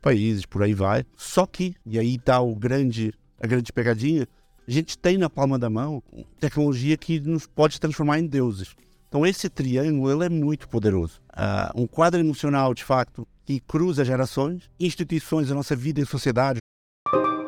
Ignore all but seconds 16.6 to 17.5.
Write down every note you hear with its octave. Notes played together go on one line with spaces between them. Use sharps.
D6
D#4 G4 C5 D#6
D6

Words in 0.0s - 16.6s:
países, por aí vai. Só que, e aí está grande, a grande pegadinha, a gente tem na palma da mão tecnologia que nos pode transformar em deuses. Então esse triângulo ele é muito poderoso. Uh, um quadro emocional, de facto, que cruza gerações, instituições da nossa vida em sociedade,